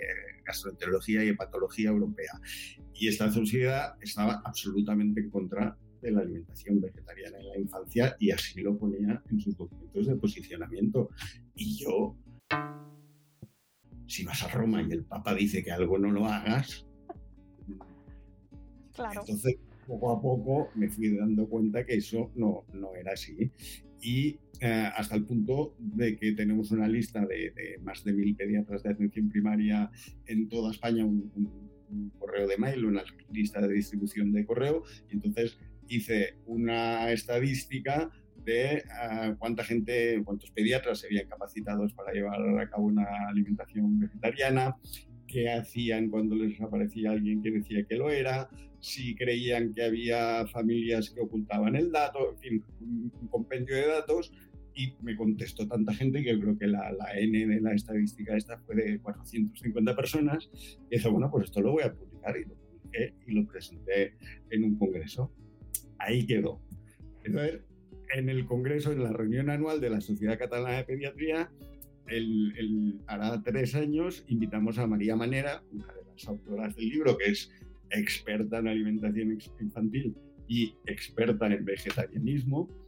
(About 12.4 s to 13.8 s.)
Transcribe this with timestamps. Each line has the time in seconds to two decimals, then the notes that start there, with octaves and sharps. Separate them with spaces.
12.51 D3 D#4 A4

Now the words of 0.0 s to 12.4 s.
Gastroenterología y Hepatología Europea. Y esta sociedad estaba absolutamente en contra de la alimentación vegetariana en la infancia y así lo ponía en sus documentos de posicionamiento. Y yo,